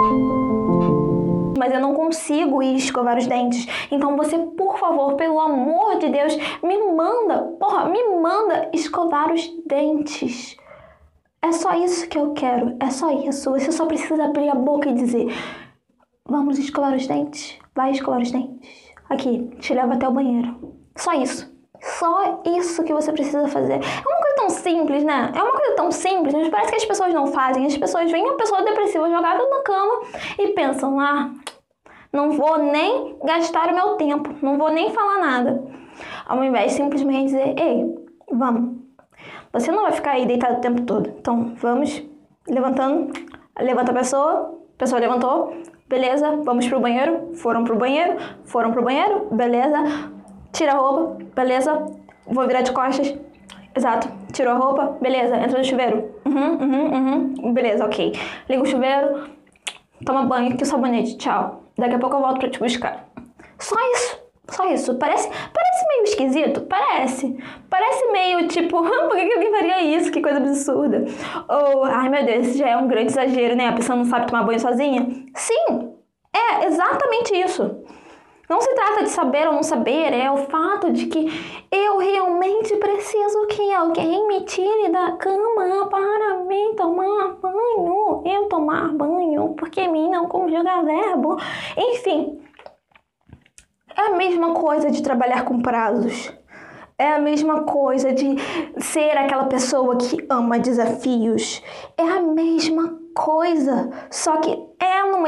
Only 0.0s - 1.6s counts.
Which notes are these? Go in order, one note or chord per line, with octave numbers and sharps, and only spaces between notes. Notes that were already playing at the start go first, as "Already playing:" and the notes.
Already playing: A3 C6
C4
C4
A3
F3
D3
F3
F3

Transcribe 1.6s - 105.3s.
mas eu não consigo ir escovar os dentes. Então você, por favor, pelo amor de Deus, me manda, porra, me manda escovar os dentes. É só isso que eu quero. É só isso. Você só precisa abrir a boca e dizer: Vamos escovar os dentes. Vai escovar os dentes. Aqui, te levo até o banheiro. Só isso. Só isso que você precisa fazer. É uma coisa tão simples, né? É uma coisa tão simples, mas parece que as pessoas não fazem. As pessoas veem uma pessoa depressiva jogada na cama e pensam: ah, não vou nem gastar o meu tempo, não vou nem falar nada. Ao invés de simplesmente dizer: ei, vamos. Você não vai ficar aí deitado o tempo todo. Então, vamos levantando. Levanta a pessoa, a pessoa levantou, beleza, vamos pro banheiro, foram pro banheiro, foram pro banheiro, beleza, tira a roupa, beleza, vou virar de costas, exato, tirou a roupa, beleza, entra no chuveiro, uhum, uhum, uhum, beleza, ok, liga o chuveiro, toma banho, que o sabonete, tchau, daqui a pouco eu volto pra te buscar. Só isso. Só isso. Parece, parece meio esquisito? Parece. Parece meio tipo, por que, alguém faria isso? Que coisa absurda. Ou, ai meu Deus, isso já é um grande exagero, né? A pessoa não sabe tomar banho sozinha. Sim, é exatamente isso. Não se trata de saber ou não saber, é o fato de que eu realmente preciso que alguém me tire da cama para mim tomar banho. Eu tomar banho, porque mim não conjuga verbo. Enfim, é a mesma coisa de trabalhar com prazos. É a mesma coisa de ser aquela pessoa que ama desafios. É a mesma coisa, só que é numa